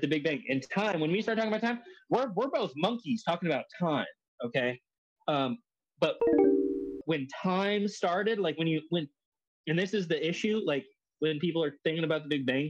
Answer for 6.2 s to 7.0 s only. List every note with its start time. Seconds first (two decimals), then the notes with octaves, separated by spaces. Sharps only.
6.21 A#4
6.27 E4
6.33 D4
6.38 G4
6.44 C#4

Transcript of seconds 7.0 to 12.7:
when time started, like when you when, and this is the issue, like when people are thinking about the Big Bang